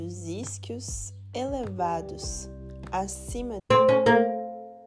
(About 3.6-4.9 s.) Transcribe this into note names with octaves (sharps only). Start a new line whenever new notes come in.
C4
C#4
A#3